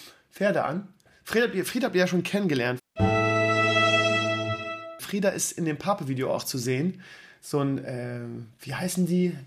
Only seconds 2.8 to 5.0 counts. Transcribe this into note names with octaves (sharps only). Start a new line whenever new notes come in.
A2 E5